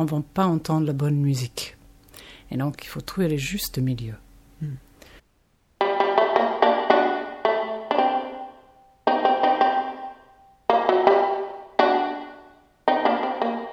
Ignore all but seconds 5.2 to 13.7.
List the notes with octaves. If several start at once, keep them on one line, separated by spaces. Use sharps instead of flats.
G3
G3
A3
A#3
A#3 D4
D4 F#4
A3
D4
C4
C4 D#4
C4
C4 D#4
C4
A#3
F#3
G3
D4 F#4
C4 D#4
A#3 D4
C4
A#3